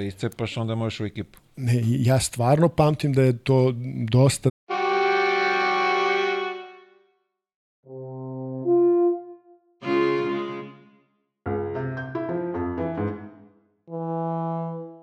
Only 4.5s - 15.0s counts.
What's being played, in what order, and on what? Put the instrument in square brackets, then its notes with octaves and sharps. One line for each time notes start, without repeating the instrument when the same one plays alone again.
[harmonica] G3 F#4 G4
[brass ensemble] C3
F4
[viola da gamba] C#3 G#3 F4
C#3 G#3
[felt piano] C#2
C3
G6
E4
F3
F2
E3
G#2
[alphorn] E3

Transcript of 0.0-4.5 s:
iscepaš, onda možeš u ekipu. Ne, ja stvarno pamtim da je to dosta